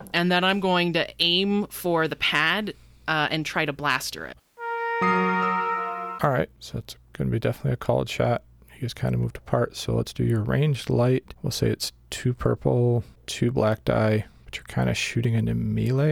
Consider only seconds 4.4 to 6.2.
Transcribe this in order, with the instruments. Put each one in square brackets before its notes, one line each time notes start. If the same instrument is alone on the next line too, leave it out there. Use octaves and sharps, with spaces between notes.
[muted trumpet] A#4
[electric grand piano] F#3 D#6 C7
E6
[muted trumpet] F4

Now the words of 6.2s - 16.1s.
All right, so it's going to be definitely a called shot. You guys kind of moved apart, so let's do your ranged light. We'll say it's two purple, two black die, but you're kind of shooting into melee